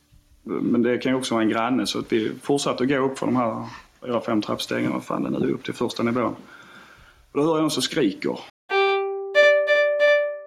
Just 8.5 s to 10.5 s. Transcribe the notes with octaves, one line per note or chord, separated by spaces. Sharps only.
G4
D5
D5
D5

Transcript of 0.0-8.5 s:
Men det kan ju också vara en granne så att vi fortsatte att gå upp för de här fyra, fem trappstegen. Vad fan det nu är upp till första nivån. Och då hör jag någon som skriker.